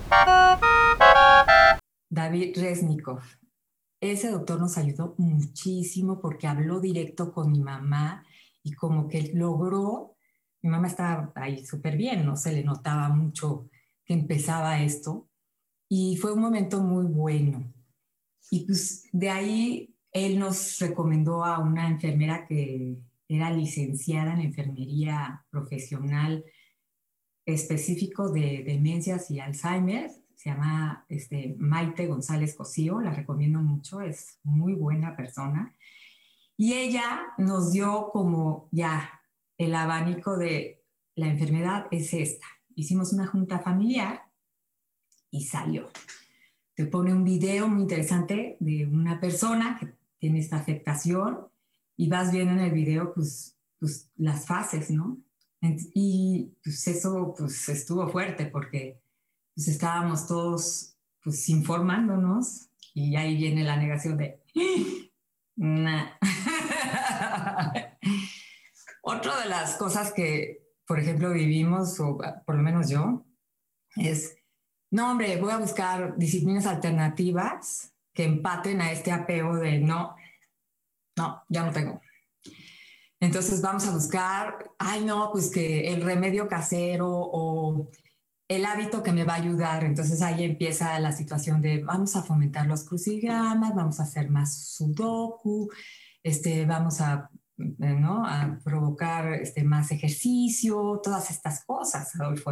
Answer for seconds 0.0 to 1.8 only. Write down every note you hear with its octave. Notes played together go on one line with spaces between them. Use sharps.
D5 F5 G5 A#5 C#6
F#4 F#6
A#4 D#6
C5 C#5 E5 F#5 G#5
C#5 G5 G#5 F6
E5 F5 G5 A5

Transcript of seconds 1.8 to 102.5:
David Resnikov. Ese doctor nos ayudó muchísimo porque habló directo con mi mamá y como que logró, mi mamá estaba ahí súper bien, no se le notaba mucho que empezaba esto y fue un momento muy bueno. Y pues de ahí él nos recomendó a una enfermera que era licenciada en enfermería profesional específico de demencias y Alzheimer. Se llama este, Maite González Cosío, la recomiendo mucho, es muy buena persona. Y ella nos dio como ya el abanico de la enfermedad es esta. Hicimos una junta familiar y salió. Te pone un video muy interesante de una persona que tiene esta afectación y vas viendo en el video pues, pues las fases, ¿no? Y pues eso pues estuvo fuerte porque pues estábamos todos pues informándonos y ahí viene la negación de nah. Otra de las cosas que, por ejemplo, vivimos, o por lo menos yo, es, no, hombre, voy a buscar disciplinas alternativas que empaten a este apego de no, no, ya no tengo. Entonces vamos a buscar, ay no, pues que el remedio casero o el hábito que me va a ayudar. Entonces ahí empieza la situación de vamos a fomentar los crucigramas, vamos a hacer más sudoku, este, vamos a, ¿no? a provocar este, más ejercicio, todas estas cosas, Adolfo.